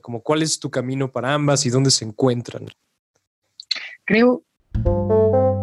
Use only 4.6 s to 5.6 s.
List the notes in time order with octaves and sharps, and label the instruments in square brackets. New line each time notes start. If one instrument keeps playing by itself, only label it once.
[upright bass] A2
[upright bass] G2 [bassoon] F3
[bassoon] A3
C4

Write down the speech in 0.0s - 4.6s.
Como, ¿Cuál es tu camino para ambas y dónde se encuentran? Creo,